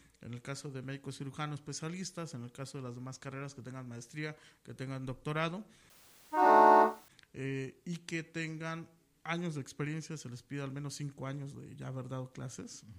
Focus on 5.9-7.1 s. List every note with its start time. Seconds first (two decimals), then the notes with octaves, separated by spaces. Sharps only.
6.33 D#4
6.37 F#4
6.41 D4
6.45 A3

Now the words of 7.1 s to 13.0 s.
eh, y que tengan años de experiencia, se les pide al menos cinco años de ya haber dado clases,